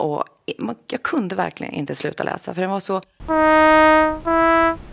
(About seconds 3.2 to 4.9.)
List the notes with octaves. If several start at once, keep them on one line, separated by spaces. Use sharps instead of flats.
D#4
E4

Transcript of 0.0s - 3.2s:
Och jag kunde verkligen inte sluta läsa, för den var så